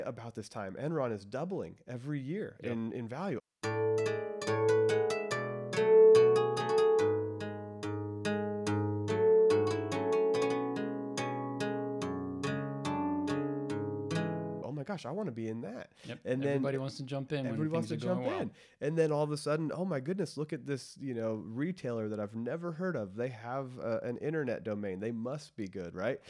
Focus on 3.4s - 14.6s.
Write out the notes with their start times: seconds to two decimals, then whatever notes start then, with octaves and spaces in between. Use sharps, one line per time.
3.63 A2 D5
3.98 E5
4.06 G#3 D5
4.41 D5
4.47 A2 C#5
4.68 B4
4.89 G#3 F#5
5.10 E5
5.31 B2 D5
5.73 F#3 A3 C#5
6.15 B2 F#4
6.36 G#4
6.57 F#3 A3 G#4
6.69 F#4
6.78 G#4
6.99 G#2 B4
7.40 G#3
7.83 G#2
8.25 G#3
8.67 G#2
9.08 F#3 A3
9.50 G#2 F#4
9.67 E4 F#4
9.92 F#3 A3 C#4
10.12 C#4
10.34 B2 B3
10.42 C#4
10.50 B3
10.76 G#3
11.17 B2 C#4
11.60 G#3
12.02 F#2
12.43 C#3 G#3
12.85 F#2 D4
13.27 C#3 G#3
13.70 G#2
14.11 E3 G#3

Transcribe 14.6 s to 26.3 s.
Oh my gosh, I want to be in that. Yep. And then everybody wants to jump in. Everybody wants to jump going well. in. And then all of a sudden, oh my goodness, look at this, you know, retailer that I've never heard of. They have uh, an internet domain. They must be good, right?